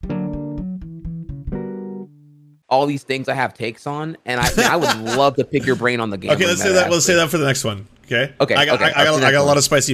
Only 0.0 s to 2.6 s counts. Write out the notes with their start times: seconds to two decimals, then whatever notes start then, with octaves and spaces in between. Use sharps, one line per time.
0.03 G3
0.09 D3 F#3 A#3 D4 A#4
0.33 G3
0.58 F#3
0.81 E3
1.05 E3
1.29 C#3
1.47 C#3
1.52 D3 G3 B3 F#4 A#4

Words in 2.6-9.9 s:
all these things I have takes on, and I I would love to pick your brain on the game. Okay, let's say that. Let's say that for the next one. Okay. Okay, I got okay, I, I got, I got a lot of spicy